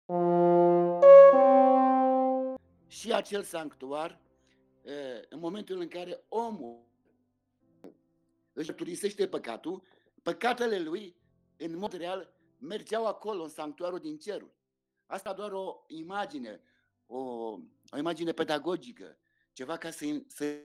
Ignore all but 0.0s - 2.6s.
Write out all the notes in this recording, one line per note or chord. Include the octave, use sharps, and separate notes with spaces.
F3
C#5
C4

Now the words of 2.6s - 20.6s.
și acel sanctuar, în momentul în care omul își mărturisește păcatul, păcatele lui, în mod real, mergeau acolo, în sanctuarul din ceruri. Asta doar o imagine, o, o imagine pedagogică, ceva ca să, să,